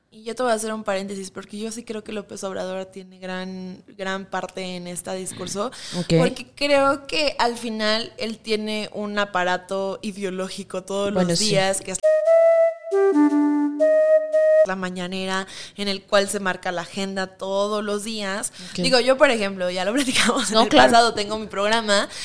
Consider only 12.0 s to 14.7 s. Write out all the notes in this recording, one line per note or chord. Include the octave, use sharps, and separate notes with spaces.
D#5
E5
G4
D4
D4
D#5
D#5